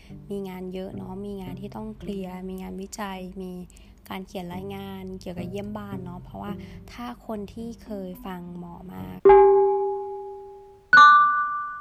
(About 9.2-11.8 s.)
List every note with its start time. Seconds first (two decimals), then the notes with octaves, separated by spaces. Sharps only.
9.25 G4 G#5
10.93 D6 F#6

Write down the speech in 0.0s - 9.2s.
มีงานเยอะเนาะมีงานที่ต้องเคลียร์มีงานวิจัย มีการเขียนรายงานเกี่ยวกับเยี่ยมบ้านเนาะเพราะว่าถ้าคนที่เคยฟังหมอมา